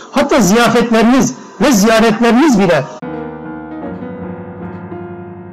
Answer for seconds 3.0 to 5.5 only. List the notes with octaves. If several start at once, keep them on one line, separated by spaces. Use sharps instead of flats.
D#2 D#3 B3
A#3
B3
D#2 D#3
D#4
G#1 F#2 F3 A#3 C#4
B3
G#1 F#2 F3
G#1 F#2 F3
F4